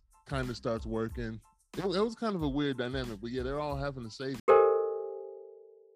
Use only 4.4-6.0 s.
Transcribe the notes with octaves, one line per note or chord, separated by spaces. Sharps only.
G4 A4 A#4 C5 D#5 G#5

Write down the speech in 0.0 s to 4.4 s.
kind of starts working. It, it was kind of a weird dynamic, but yeah, they're all having to save